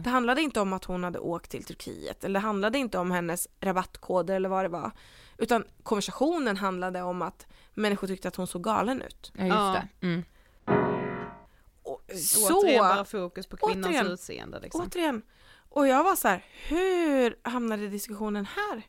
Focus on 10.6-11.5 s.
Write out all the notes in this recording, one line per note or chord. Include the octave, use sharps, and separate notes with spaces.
A#1 C#3 F#3 G#3 B3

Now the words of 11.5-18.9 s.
Och Återigen bara fokus på kvinnans Återigen. utseende liksom. Återigen. Och jag var så här, hur hamnade diskussionen här?